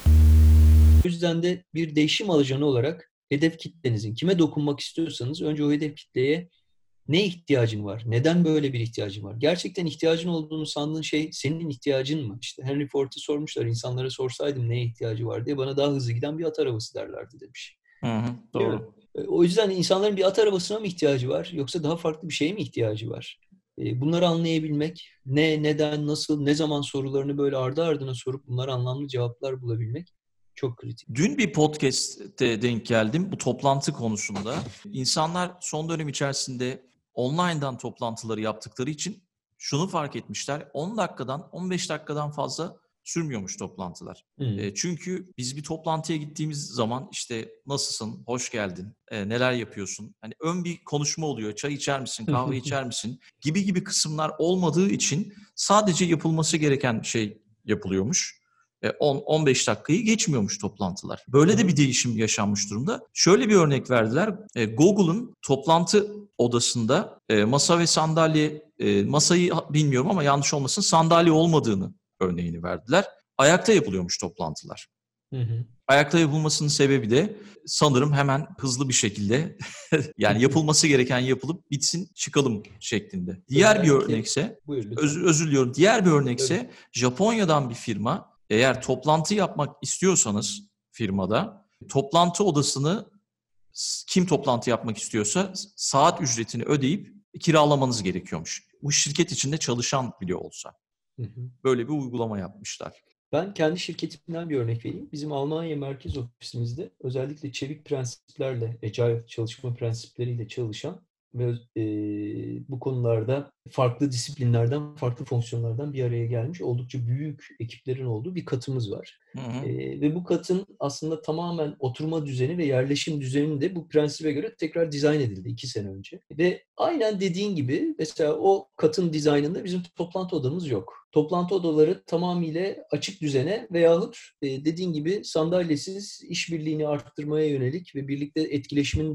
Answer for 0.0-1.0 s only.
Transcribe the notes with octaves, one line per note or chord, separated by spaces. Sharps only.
D#2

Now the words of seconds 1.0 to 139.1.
yüzden de bir değişim alıcanı olarak hedef kitlenizin kime dokunmak istiyorsanız önce o hedef kitleye ne ihtiyacın var? Neden böyle bir ihtiyacın var? Gerçekten ihtiyacın olduğunu sandığın şey senin ihtiyacın mı? İşte Henry Ford'a sormuşlar insanlara sorsaydım neye ihtiyacı var diye bana daha hızlı giden bir at arabası derlerdi demiş. Hı hı, doğru. E, o yüzden insanların bir at arabasına mı ihtiyacı var yoksa daha farklı bir şeye mi ihtiyacı var? E, bunları anlayabilmek, ne, neden, nasıl, ne zaman sorularını böyle ardı ardına sorup bunlara anlamlı cevaplar bulabilmek çok kritik. Dün bir podcast'te denk geldim bu toplantı konusunda. İnsanlar son dönem içerisinde online'dan toplantıları yaptıkları için şunu fark etmişler. 10 dakikadan 15 dakikadan fazla sürmüyormuş toplantılar. Hmm. E, çünkü biz bir toplantıya gittiğimiz zaman işte nasılsın, hoş geldin, e, neler yapıyorsun? Hani ön bir konuşma oluyor. Çay içer misin, kahve içer misin? Gibi gibi kısımlar olmadığı için sadece yapılması gereken şey yapılıyormuş. 10-15 e, dakikayı geçmiyormuş toplantılar. Böyle de bir değişim yaşanmış durumda. Şöyle bir örnek verdiler. Google'ın toplantı odasında masa ve sandalye, masayı bilmiyorum ama yanlış olmasın sandalye olmadığını örneğini verdiler. Ayakta yapılıyormuş toplantılar. Hı hı. Ayakta yapılmasının sebebi de sanırım hemen hızlı bir şekilde yani yapılması gereken yapılıp bitsin çıkalım şeklinde. Diğer bir örnekse, öz, özür diliyorum, diğer bir örnekse Japonya'dan bir firma eğer toplantı yapmak istiyorsanız firmada toplantı odasını kim toplantı yapmak istiyorsa saat ücretini ödeyip kiralamanız gerekiyormuş. Bu şirket içinde çalışan bile olsa. Hı hı. Böyle bir uygulama yapmışlar. Ben kendi şirketimden bir örnek vereyim. Bizim Almanya merkez ofisimizde özellikle çevik prensiplerle, agile çalışma prensipleriyle çalışan e, bu konularda farklı disiplinlerden, farklı fonksiyonlardan bir araya gelmiş oldukça büyük ekiplerin olduğu bir katımız var. Hı hı. E, ve bu katın aslında tamamen oturma düzeni ve yerleşim düzeni de bu prensibe göre tekrar dizayn edildi iki sene önce. Ve aynen dediğin gibi mesela o katın dizaynında bizim toplantı odamız yok. Toplantı odaları tamamıyla açık düzene veyahut e, dediğin gibi sandalyesiz işbirliğini arttırmaya yönelik ve birlikte etkileşimin